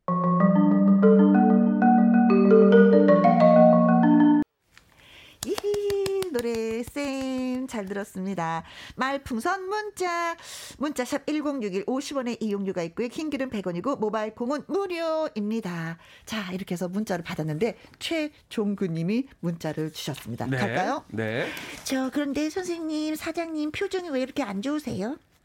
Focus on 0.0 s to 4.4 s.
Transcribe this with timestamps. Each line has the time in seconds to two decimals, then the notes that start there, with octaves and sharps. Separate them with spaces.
0.08 F3
0.24 F3
0.40 G3
0.55 D4
0.71 G3
0.88 G3
1.03 G3 A4
1.19 D4
1.35 A#3
1.50 G3
1.67 D4
1.82 A#3
1.98 G3
2.14 A#3
2.29 G3 G4
2.45 G3
2.51 A4
2.62 G3
2.72 G3 A#4
2.93 D4 D5
3.08 F3 D5
3.24 A#3 F5
3.40 F3 D#5
3.56 A#3
3.73 F3
3.89 A#3
4.03 D4
4.20 D4